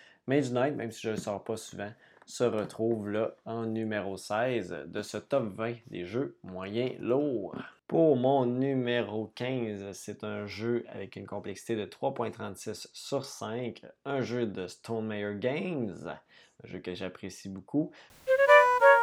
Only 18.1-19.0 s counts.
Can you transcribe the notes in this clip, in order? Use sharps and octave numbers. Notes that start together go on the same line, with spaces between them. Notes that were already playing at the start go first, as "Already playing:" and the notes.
C5
C#5
B4 D5
A#4 C#5